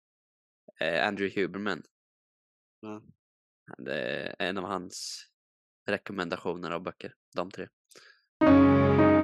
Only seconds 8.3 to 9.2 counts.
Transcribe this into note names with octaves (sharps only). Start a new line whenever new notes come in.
D#4
F#2 C#3 G#3 C#4
D#4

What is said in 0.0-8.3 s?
Eh, Andrew Huberman. Ja. Det är en av hans rekommendationer av böcker, de tre.